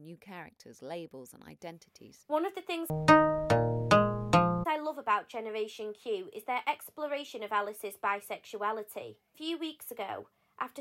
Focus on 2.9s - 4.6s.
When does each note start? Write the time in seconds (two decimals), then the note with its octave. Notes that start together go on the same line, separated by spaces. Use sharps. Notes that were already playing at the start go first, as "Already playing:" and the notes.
Already playing: D#3
3.08 D#4
3.50 A#2
3.91 G#3
4.33 F3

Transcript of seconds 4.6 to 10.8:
I love about Generation Q is their exploration of Alice's bisexuality. A few weeks ago, after